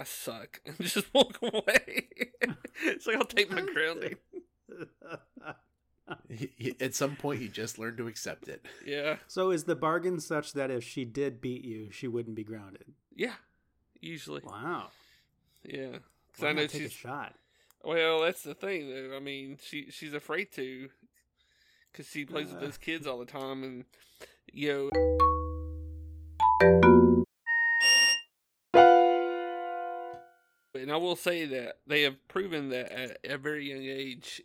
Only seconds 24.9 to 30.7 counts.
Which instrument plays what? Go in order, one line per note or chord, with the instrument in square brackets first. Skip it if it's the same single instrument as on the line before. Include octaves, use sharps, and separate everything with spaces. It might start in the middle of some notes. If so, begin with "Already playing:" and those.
[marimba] D#2 B4
C#6
A5 B5
F2 F3 G4 B4 D5 A#6
A#3 B3 F4 F#4
[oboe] A#5
[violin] F7
[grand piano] F4 B4 F5 F#5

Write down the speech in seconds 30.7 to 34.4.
And I will say that they have proven that at a very young age,